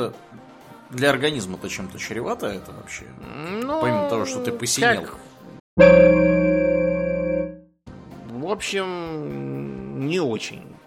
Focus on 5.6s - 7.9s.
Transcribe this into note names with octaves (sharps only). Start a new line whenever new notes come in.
C2 F3 D#4 C5 C#5 D7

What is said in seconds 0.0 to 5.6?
это для организма-то чем-то чревато это вообще? Ну, Помимо того, что ты посинел. Как,